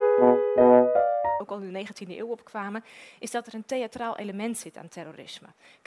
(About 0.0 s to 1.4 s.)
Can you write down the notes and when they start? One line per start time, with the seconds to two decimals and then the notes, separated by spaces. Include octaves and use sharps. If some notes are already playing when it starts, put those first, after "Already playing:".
Already playing: G#4 B4
0.20 B2
0.57 B2 B4 D#5
0.95 D5 F5
1.24 A#5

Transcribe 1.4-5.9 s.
ook al in de 19e eeuw opkwamen, is dat er een theatraal element zit aan terrorisme. Ik